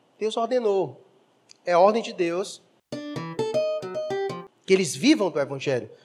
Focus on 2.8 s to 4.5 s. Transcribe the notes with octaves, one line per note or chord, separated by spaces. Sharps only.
D4
E3
A4
D#5
F#3
D#5
G4
F3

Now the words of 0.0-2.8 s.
Deus ordenou. É ordem de Deus